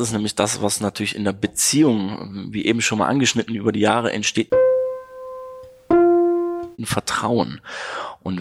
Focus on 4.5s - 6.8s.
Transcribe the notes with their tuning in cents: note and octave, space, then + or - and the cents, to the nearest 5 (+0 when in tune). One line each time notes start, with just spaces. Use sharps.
C5 -25
F4 -15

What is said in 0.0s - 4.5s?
ist nämlich das, was natürlich in der Beziehung, wie eben schon mal angeschnitten, über die Jahre entsteht